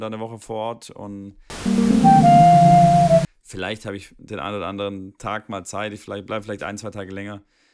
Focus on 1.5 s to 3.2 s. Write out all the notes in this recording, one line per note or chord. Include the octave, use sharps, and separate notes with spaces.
G3 A#3
G3 A#3
A3 C4
E3 G5
D3
F5
D3
E3
D3 F3
D3 F3
E5